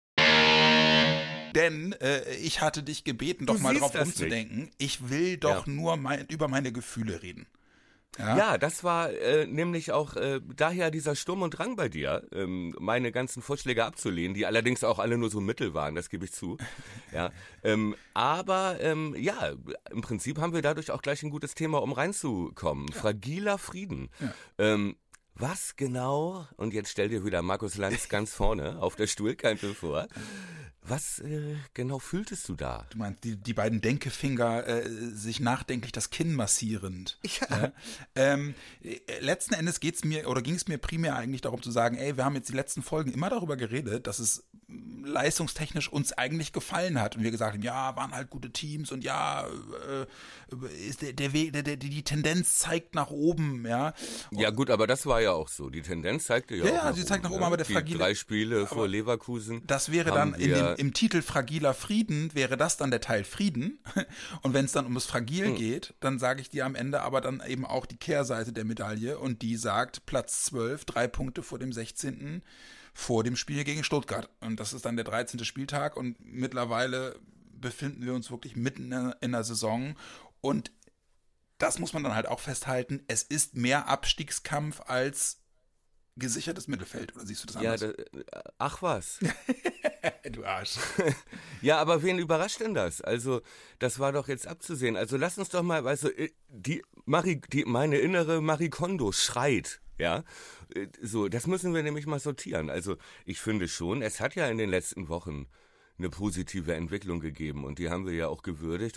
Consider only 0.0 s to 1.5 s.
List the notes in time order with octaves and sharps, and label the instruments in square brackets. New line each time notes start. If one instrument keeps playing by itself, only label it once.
[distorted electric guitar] D#2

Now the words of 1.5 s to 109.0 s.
denn äh, ich hatte dich gebeten, doch du mal drauf umzudenken. Nicht. Ich will doch ja. nur mein, über meine Gefühle reden. Ja, ja das war äh, nämlich auch äh, daher dieser Sturm und Drang bei dir, ähm, meine ganzen Vorschläge abzulehnen, die allerdings auch alle nur so Mittel waren, das gebe ich zu. ja, ähm, aber ähm, ja, im Prinzip haben wir dadurch auch gleich ein gutes Thema, um reinzukommen. Ja. Fragiler Frieden. Ja. Ähm, was genau, und jetzt stell dir wieder Markus Lanz ganz vorne auf der Stuhlkante vor, was äh, genau fühltest du da? Du meinst die, die beiden Denkefinger äh, sich nachdenklich das Kinn massierend. Ja. ja? Ähm, äh, letzten Endes geht's mir oder ging es mir primär eigentlich darum zu sagen, ey, wir haben jetzt die letzten Folgen immer darüber geredet, dass es leistungstechnisch uns eigentlich gefallen hat und wir gesagt haben, ja, waren halt gute Teams und ja, äh, ist der, der Weg, der, der, die Tendenz zeigt nach oben, ja. Und ja gut, aber das war ja auch so. Die Tendenz zeigte ja, ja auch ja, nach sie zeigt nach oben, ne? aber der die fragile drei Spiele vor Leverkusen. Das wäre dann in dem im Titel Fragiler Frieden wäre das dann der Teil Frieden. Und wenn es dann um das Fragil hm. geht, dann sage ich dir am Ende aber dann eben auch die Kehrseite der Medaille und die sagt Platz 12, drei Punkte vor dem 16. vor dem Spiel gegen Stuttgart. Und das ist dann der 13. Spieltag und mittlerweile befinden wir uns wirklich mitten in der Saison und das muss man dann halt auch festhalten. Es ist mehr Abstiegskampf als gesichertes Mittelfeld, oder siehst du das anders? Ja, da, ach was. du Arsch. ja, aber wen überrascht denn das? Also, das war doch jetzt abzusehen. Also, lass uns doch mal, weißt du, äh, die, Marie, die, meine innere Marie Kondo schreit. Ja, äh, so, das müssen wir nämlich mal sortieren. Also, ich finde schon, es hat ja in den letzten Wochen eine positive Entwicklung gegeben und die haben wir ja auch gewürdigt